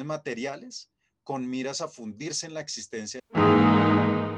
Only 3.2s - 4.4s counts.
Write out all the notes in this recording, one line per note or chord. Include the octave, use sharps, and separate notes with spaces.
G#2 D#3 E3 G#3 A#3 D#4